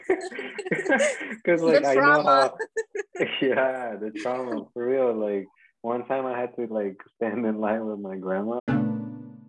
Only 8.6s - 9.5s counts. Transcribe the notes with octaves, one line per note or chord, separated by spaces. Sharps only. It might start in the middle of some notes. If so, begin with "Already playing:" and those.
A#2 C#3 A3 B3 D4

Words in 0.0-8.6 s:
that because like The I know how yeah the trauma for real like one time I had to like stand in line with my grandma